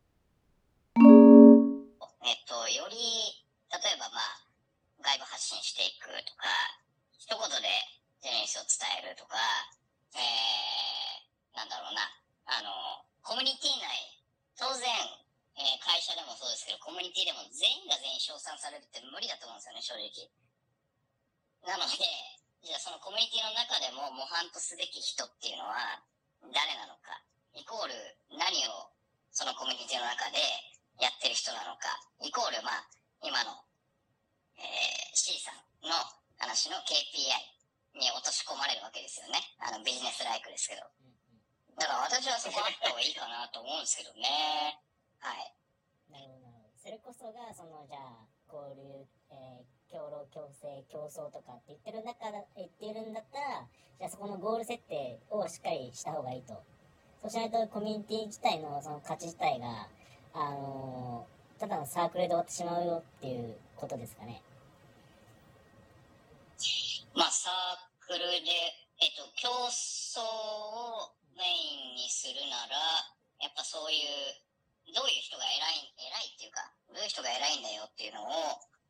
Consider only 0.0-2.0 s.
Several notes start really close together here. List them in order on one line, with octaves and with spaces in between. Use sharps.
A#3 C#4 D5 G#4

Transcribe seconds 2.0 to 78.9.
えっと、より、例えばまあ、外部発信していくとか、一言でジェネリスを伝えるとか、えー、なんだろうな、あの、コミュニティ内、当然、えー、会社でもそうですけど、コミュニティでも全員が全員称賛されるって無理だと思うんですよね、正直。なので、じゃあそのコミュニティの中でも模範とすべき人っていうのは誰なのか、イコール何をそのコミュニティの中でやってる人なのか、イコールまあ、今の、えー、C さんの 話の KPI に落とし込まれるわけですよね。あのビジネスライクですけど。だから私はそこあった方がいいかなと思うんですけどね。はい。なるほど、なるほど。それこそが、その、じゃあ、交流、えー、共労共生競争とかって言ってるんだから、言ってるんだったら、じゃあそこのゴール設定をしっかりした方がいいと。そうしないとコミュニティ自体のその価値自体が、あのー、ただのサークルで終わってしまうよっていうことですかね。まあ、サークルで、えっと、競争をメインにするなら、やっぱそういうどういう人が偉い、偉いっていうか、どういう人が偉いんだよっていうのを